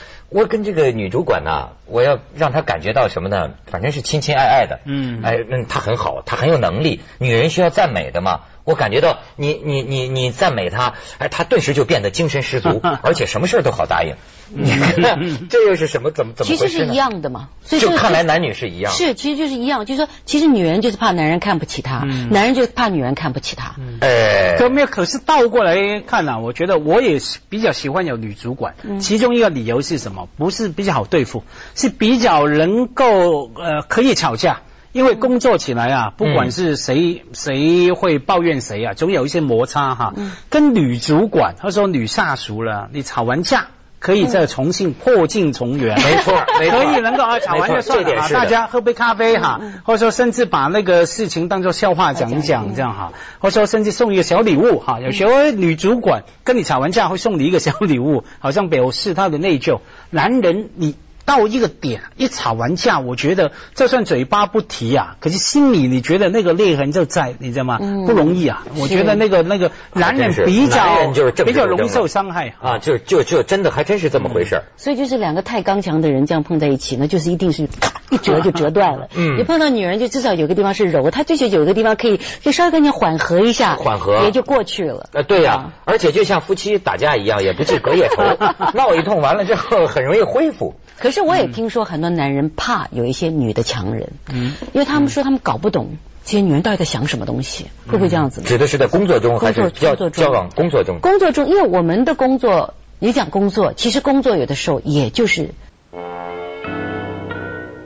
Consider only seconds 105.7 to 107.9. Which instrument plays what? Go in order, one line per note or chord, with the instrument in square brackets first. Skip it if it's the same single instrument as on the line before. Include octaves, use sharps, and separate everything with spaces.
[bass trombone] F2 [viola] C#4 A4
[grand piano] C7
[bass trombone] B1 [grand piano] E2 G2 [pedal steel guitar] B3 E5
[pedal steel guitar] A#4 B4